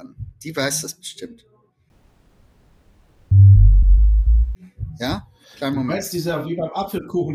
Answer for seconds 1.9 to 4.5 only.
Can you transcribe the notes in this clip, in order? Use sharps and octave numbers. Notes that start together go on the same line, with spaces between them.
G2
F#1
F#1
G#1
A1